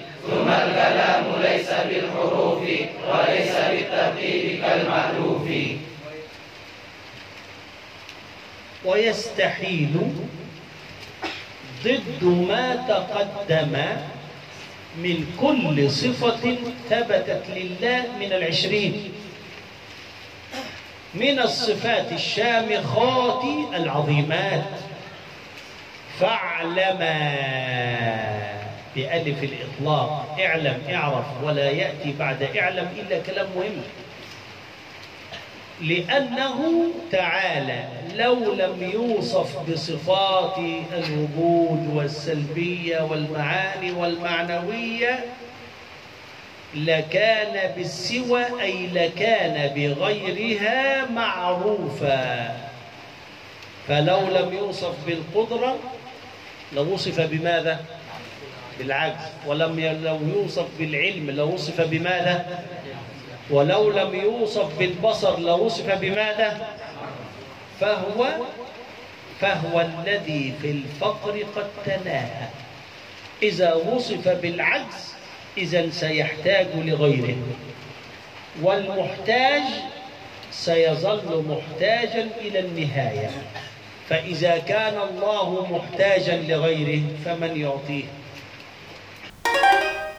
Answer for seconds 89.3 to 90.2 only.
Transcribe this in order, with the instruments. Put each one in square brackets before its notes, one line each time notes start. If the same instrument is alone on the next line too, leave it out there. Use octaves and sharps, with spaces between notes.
[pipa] A#4
C#5
G5
G4
D#5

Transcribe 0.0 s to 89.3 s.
ثم الكلام ليس بالحروف وليس بالترتيب كالمألوف. ويستحيل ضد ما تقدم من كل صفة ثبتت لله من العشرين. من الصفات الشامخات العظيمات. فاعلما بألف الإطلاق. اعلم اعرف ولا يأتي بعد اعلم إلا كلام مهم. لأنه تعالى لو لم يوصف بصفات الوجود والسلبية والمعاني والمعنوية لكان بالسوى أي لكان بغيرها معروفا فلو لم يوصف بالقدرة لوصف بماذا؟ بالعجز ولم لو يوصف بالعلم لوصف بماذا؟ ولو لم يوصف بالبصر لوصف بماذا؟ فهو فهو الذي في الفقر قد تناهى. إذا وصف بالعجز إذا سيحتاج لغيره. والمحتاج سيظل محتاجا إلى النهاية. فإذا كان الله محتاجا لغيره فمن يعطيه؟